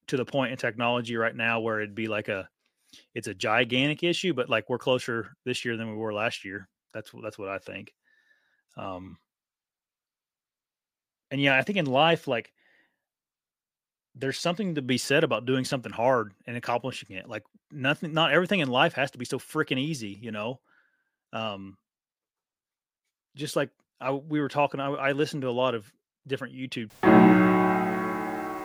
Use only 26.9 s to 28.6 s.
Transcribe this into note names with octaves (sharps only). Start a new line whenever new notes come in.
B1 A2 F#3